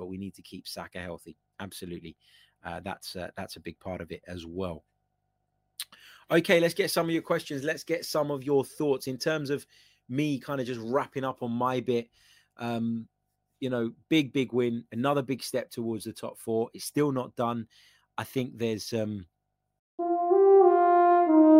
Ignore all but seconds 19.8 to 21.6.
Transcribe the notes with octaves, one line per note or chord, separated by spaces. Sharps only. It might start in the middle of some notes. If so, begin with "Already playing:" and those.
F4
G4
F4
D#4